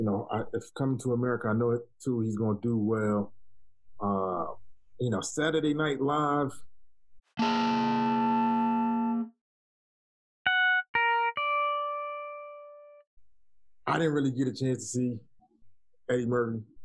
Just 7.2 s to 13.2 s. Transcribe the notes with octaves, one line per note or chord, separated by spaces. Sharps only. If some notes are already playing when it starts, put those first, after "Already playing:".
A#3 G#4 A5
F#5
A#4
D5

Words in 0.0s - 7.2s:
know, I, if Coming to America, I know it too. He's going to do well. Uh, you know, Saturday Night Live.